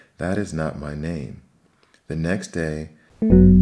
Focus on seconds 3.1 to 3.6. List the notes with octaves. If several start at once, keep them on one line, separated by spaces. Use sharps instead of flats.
A3
G1 F#2 F#3 B3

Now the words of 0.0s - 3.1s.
That is not my name. The next day,